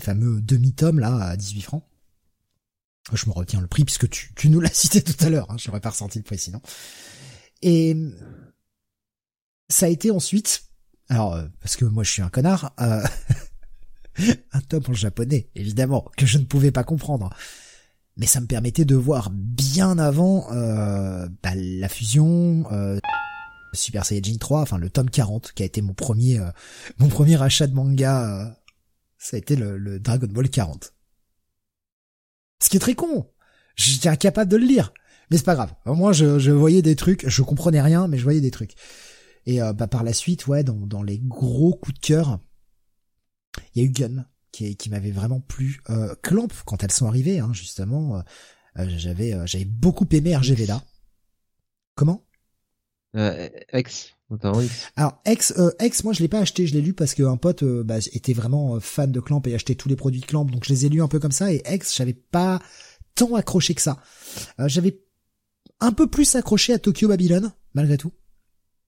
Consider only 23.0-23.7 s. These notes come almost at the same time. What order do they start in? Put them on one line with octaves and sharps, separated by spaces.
G#5 A5 F6